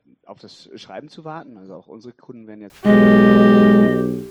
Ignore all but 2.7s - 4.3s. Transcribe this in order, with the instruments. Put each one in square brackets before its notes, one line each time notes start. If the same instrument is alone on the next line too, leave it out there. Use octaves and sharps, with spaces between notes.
[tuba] B1 [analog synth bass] G#3 [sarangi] G4 [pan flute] D#5